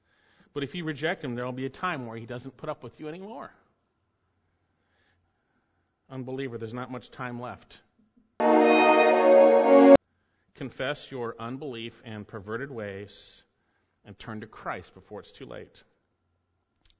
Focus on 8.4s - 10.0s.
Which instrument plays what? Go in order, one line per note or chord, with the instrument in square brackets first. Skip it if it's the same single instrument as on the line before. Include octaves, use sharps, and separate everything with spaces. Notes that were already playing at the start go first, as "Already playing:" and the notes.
Already playing: [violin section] A#3 D#4 F#4 A4
D#5
C#5
A#3 C#4 F#4 C#5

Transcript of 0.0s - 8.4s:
But if you reject him, there will be a time where he doesn't put up with you anymore. Unbeliever, there's not much time left.